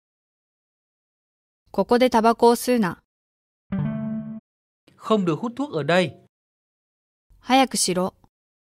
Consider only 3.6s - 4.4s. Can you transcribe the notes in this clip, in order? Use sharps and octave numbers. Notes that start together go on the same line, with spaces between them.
G3
D3
A3